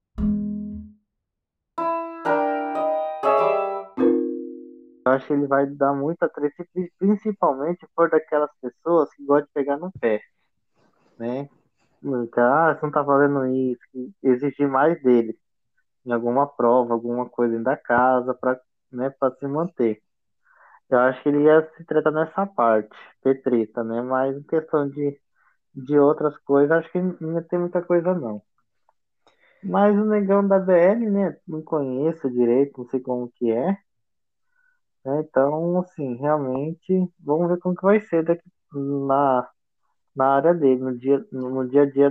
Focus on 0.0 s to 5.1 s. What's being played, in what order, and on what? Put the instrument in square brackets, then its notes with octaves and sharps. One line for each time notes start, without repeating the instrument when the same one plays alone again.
[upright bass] E2 G#3
[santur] E4
D4 A#4 G5 B5
D#5
G#4 C#5 D#5 E5
G3 E5 D6
[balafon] C4 D#4 F4 A#4 B4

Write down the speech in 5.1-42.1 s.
acho que ele vai dar muita treta, principalmente por daquelas pessoas que gostam de pegar no pé, né? Ah, você não tá fazendo isso, exigir mais dele em alguma prova, alguma coisa da casa para né, pra se manter. Eu acho que ele ia se tratar nessa parte, ter treta, né? Mas em questão de, de outras coisas, acho que não ia ter muita coisa não. Mas o negão da BL, né? Não conheço direito, não sei como que é. Né? Então, assim, realmente, vamos ver como que vai ser daqui na, na área dele, no dia, no dia a dia